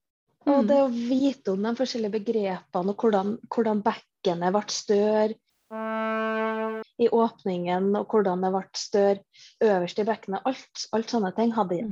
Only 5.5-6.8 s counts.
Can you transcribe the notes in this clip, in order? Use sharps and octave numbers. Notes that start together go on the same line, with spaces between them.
A3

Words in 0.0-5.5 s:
Og Mm. det å vite om de forskjellige begrepene, og hvordan, hvordan bekkenet ble større